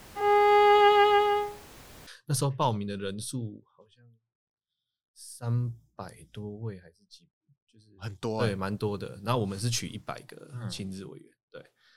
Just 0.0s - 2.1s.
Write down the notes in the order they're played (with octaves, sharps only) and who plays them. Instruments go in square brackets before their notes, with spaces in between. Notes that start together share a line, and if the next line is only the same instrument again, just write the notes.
[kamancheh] G#4